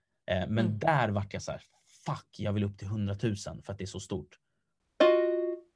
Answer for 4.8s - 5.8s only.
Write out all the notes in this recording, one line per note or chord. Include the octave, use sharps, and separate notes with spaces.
F4 F#4 D#5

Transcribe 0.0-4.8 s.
Eh, men mm. där vart jag så här, fuck, jag vill upp till 100 000 för att det är så stort.